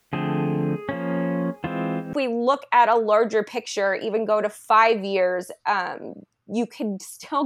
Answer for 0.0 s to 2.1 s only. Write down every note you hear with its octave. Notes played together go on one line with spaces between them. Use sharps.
D3 F3 A3 C4 G#4
F3 A#3 C#4
E3 G#3 C4 F4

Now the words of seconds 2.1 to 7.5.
we look at a larger picture, even go to five years, um, you can still